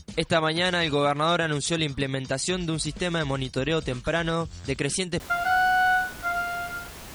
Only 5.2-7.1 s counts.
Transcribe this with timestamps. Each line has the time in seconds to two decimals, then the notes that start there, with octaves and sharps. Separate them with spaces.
5.30 F5
5.45 F#5
6.24 F5